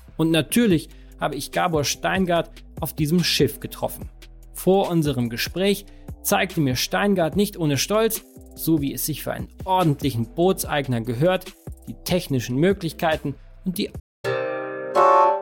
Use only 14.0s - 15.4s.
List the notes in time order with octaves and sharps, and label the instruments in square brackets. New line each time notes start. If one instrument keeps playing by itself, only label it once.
[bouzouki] C3 D#3 G3
[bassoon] G3 [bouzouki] C#4 D4 [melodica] F4 F#4 A4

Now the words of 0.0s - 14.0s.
Und natürlich habe ich Gabor Steingart auf diesem Schiff getroffen. Vor unserem Gespräch zeigte mir Steingart nicht ohne Stolz, so wie es sich für einen ordentlichen Bootseigner gehört, die technischen Möglichkeiten und die